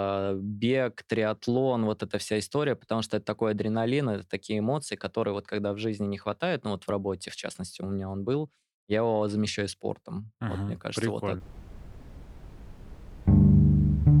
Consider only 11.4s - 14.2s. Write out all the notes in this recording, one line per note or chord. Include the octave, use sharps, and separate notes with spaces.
D2 G2
D3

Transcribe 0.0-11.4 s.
э, бег, триатлон, вот эта вся история, потому что это такой адреналин, это такие эмоции, которые вот когда в жизни не хватает, ну вот в работе, в частности, у меня он был, я его замещаю спортом. Вот, Мгм, мне кажется, вот прикольно.